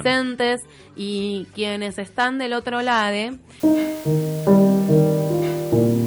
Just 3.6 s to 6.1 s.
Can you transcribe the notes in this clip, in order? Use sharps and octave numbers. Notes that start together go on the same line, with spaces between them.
D#4
D#3
G3
D#3
F4
A#2